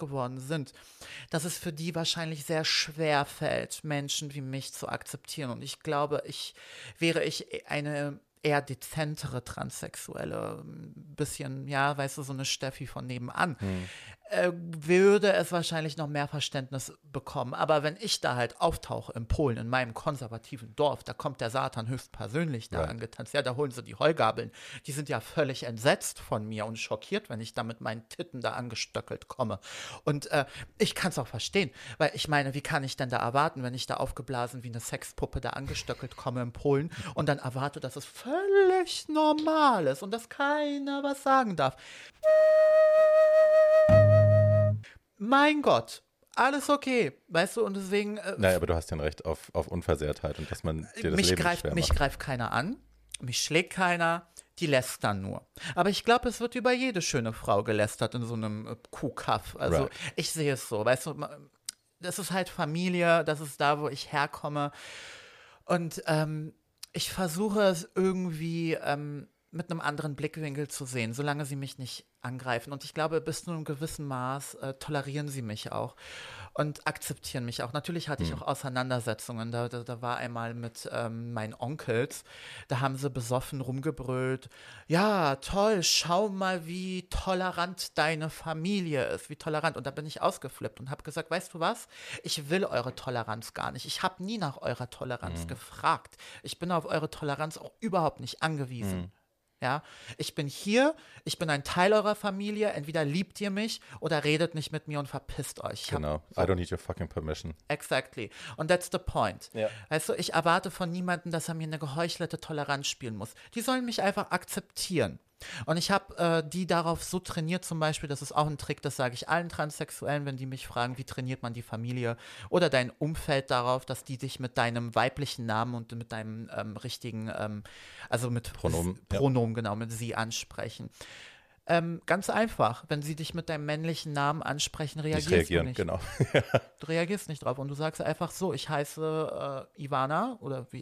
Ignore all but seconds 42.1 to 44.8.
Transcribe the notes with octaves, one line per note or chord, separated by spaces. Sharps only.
D#5
G#2 D3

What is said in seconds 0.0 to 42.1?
geworden sind, dass es für die wahrscheinlich sehr schwer fällt, Menschen wie mich zu akzeptieren. Und ich glaube, ich wäre ich eine eher dezentere Transsexuelle, bisschen, ja, weißt du, so eine Steffi von nebenan, äh, würde es wahrscheinlich noch mehr Verständnis bekommen. Aber wenn ich da halt auftauche in Polen, in meinem konservativen Dorf, da kommt der Satan höchstpersönlich da Right. angetanzt. Ja, da holen sie die Heugabeln. Die sind ja völlig entsetzt von mir und schockiert, wenn ich da mit meinen Titten da angestöckelt komme. Und äh, ich kann es auch verstehen, weil ich meine, wie kann ich denn da erwarten, wenn ich da aufgeblasen wie eine Sexpuppe da angestöckelt komme in Polen und dann erwarte, dass es völlig normal ist und dass keiner was sagen darf.